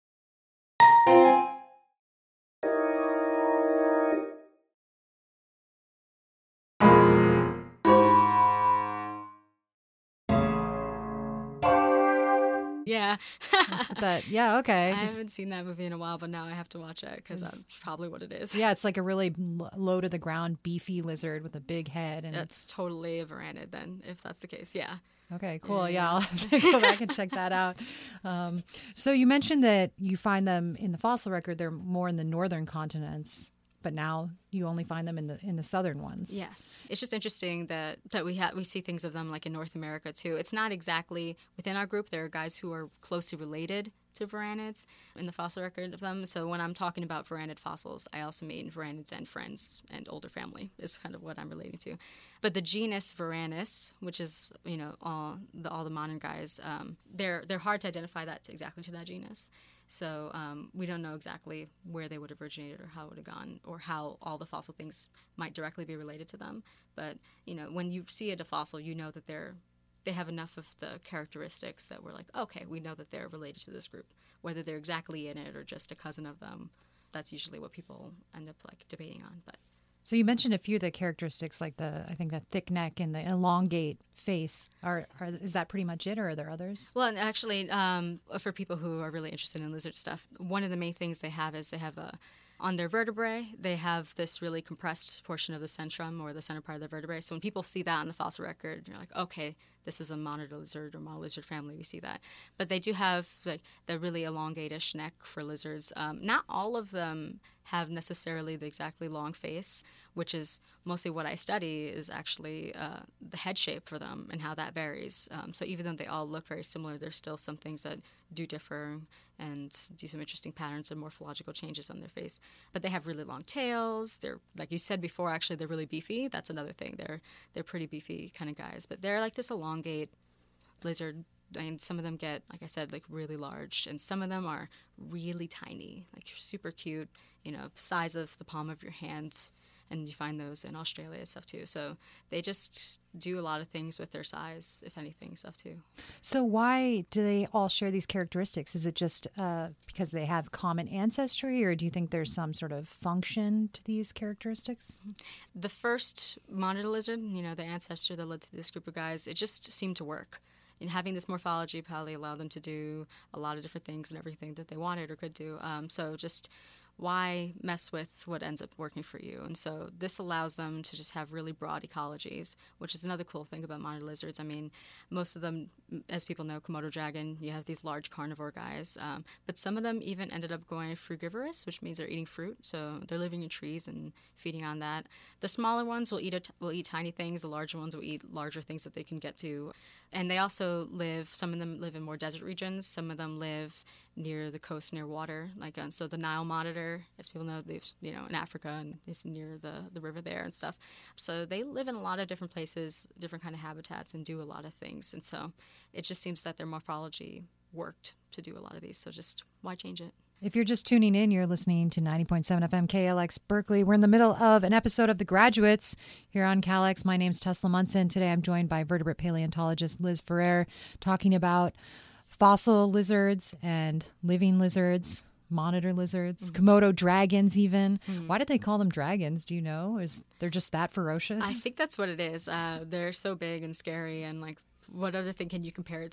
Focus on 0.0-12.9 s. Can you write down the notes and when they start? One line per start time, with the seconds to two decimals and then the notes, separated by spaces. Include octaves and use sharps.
0.80 A#5
1.07 C4 F4
1.25 G#5
2.63 D#4 E4 G4 A#4 C#5 D#5
6.80 E1 F2 G#3 A#3 B5
7.85 G#2 E4 G4 C5 B5 C#6
10.29 A1 C#3
11.62 D4 G4 C5 F5 C6 C#6